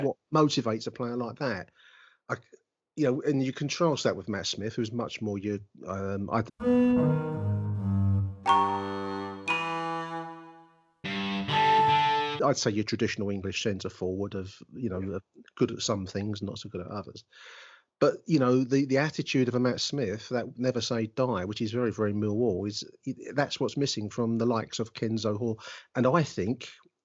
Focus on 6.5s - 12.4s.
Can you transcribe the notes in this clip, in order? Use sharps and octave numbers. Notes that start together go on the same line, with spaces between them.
B3
D#3
G#2
G2
G2 G5 A#5 C#6
E3 B5 D#7
G2
D3 G3 A4
D3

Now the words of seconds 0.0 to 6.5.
what motivates a player like that. I, you know, and you contrast that with Matt Smith, who's much more your, um, I'd,